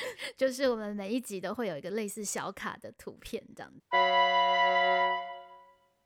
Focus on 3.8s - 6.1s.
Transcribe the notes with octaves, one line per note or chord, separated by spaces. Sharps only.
F#3 F5 B5